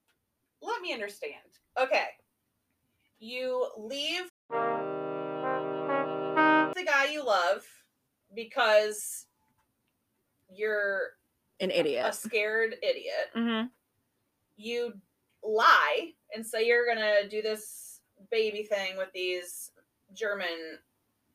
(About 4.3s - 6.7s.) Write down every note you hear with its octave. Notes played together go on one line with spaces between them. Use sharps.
C3 D#3 G3 A#3
C4
C#4
D#4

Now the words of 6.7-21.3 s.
the guy you love because you're an idiot, a scared idiot. mm-hmm. You lie and say you're going to do this baby thing with these German